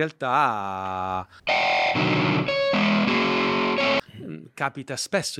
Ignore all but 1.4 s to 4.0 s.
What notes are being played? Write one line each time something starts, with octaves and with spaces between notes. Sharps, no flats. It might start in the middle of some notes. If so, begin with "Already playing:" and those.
D#5 F#5 G5
B2 D3 D#3 F#3
C#5
G#3 B3
A#3 F#4 G#4
A3 C4 C#5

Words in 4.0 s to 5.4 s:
mh, capita spesso